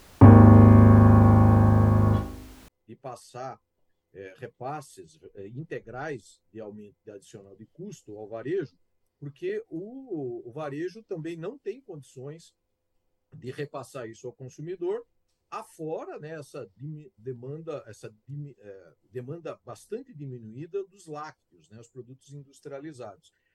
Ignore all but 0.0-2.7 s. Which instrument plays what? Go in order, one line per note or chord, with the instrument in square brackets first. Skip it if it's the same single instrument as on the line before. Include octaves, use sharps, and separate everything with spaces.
[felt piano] G#1 D#2